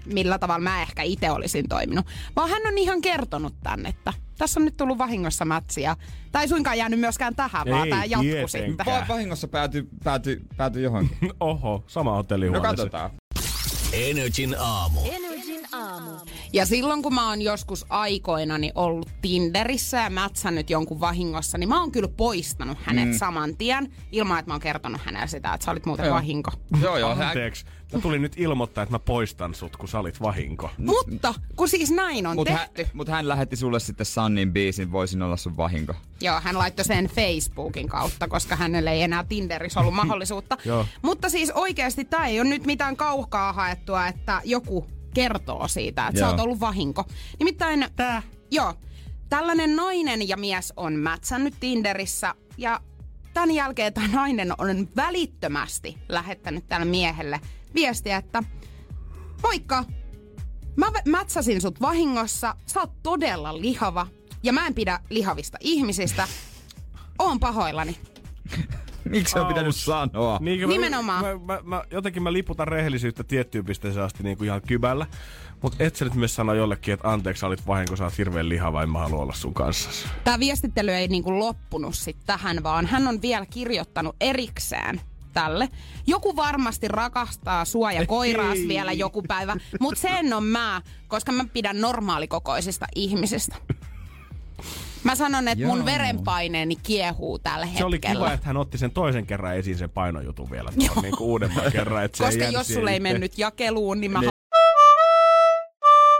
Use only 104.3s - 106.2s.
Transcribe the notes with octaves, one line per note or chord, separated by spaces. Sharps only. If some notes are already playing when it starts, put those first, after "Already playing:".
E5
D5
E5
D5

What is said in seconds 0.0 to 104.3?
millä tavalla mä ehkä itse olisin toiminut. Vaan hän on ihan kertonut tänne, että tässä on nyt tullut vahingossa mätsiä. Tai ei suinkaan jäänyt myöskään tähän, vaan Ei tämä jatkuu tietenkään. sitten. Va- vahingossa pääty, pääty, pääty johonkin. Oho, sama No hotellihuoneeseen. katsotaan. Energin aamu. Energin aamu. Ja silloin kun mä oon joskus aikoinani ollut Tinderissä ja mätsännyt jonkun vahingossa, niin mä oon kyllä poistanut hänet mm. saman tien ilman, että mä oon kertonut hänelle sitä, että sä olit muuten Joo. vahinko. Joo, joo. hän- Anteeksi, mä tulin nyt ilmoittaa, että mä poistan sut, kun sä olit vahinko. Mutta kun siis näin on Mut hän, tehty. mut hän lähetti sulle sitten Sunnin biisin, voisin olla sun vahinko. Joo, hän laittoi sen Facebookin kautta, koska hänelle ei enää Tinderissä ollut mahdollisuutta. Joo. Mutta siis oikeasti tämä ei ole nyt mitään kauhkaa haettua, että joku kertoo siitä, että Joo. sä oot ollut vahinko. Nimittäin, Tää? joo, tällainen nainen ja mies on mätsännyt Tinderissä ja tämän jälkeen tämä nainen on välittömästi lähettänyt tälle miehelle viestiä, että moikka, mä mätsäsin sut vahingossa, sä oot todella lihava ja mä en pidä lihavista ihmisistä. Oon pahoillani. Miksi on pitänyt Aus. sanoa? Niin, Nimenomaan. Mä, mä, mä, jotenkin mä liputan rehellisyyttä tiettyyn pisteeseen asti niin kuin ihan kybällä. Mutta et sä nyt myös sano jollekin, että anteeksi, sä olit vahinko, sä oot hirveän lihava, en mä halua olla sun kanssa. Tämä viestittely ei niinku loppunut sit tähän, vaan hän on vielä kirjoittanut erikseen tälle. Joku varmasti rakastaa sua ja koiraas vielä joku päivä, mutta sen on mä, koska mä pidän normaalikokoisista ihmisistä. Mä sanon, että mun Joo. verenpaineeni kiehuu tällä Se oli hetkellä. kiva, että hän otti sen toisen kerran esiin sen painojutun vielä tuon niin kuin uudemman kerran. Että se ei Koska jos sulle ei mennyt jakeluun, niin mä Niin.